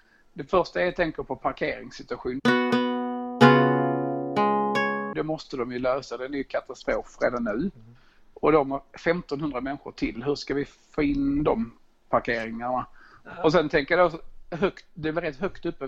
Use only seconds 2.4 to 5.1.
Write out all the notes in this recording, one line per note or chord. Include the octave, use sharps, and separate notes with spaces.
B3 F#4
B3
C#3 B3 F4 F#4
G#3
C#5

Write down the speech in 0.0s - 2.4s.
Det första är jag tänker på parkeringssituation.